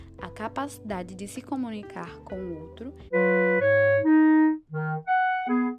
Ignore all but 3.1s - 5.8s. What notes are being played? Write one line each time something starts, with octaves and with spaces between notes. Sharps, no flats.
F#3 F4 B4
G#2 C#5
D#4
D#3
F#5
B3 G#4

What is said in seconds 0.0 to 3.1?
a capacidade de se comunicar com o outro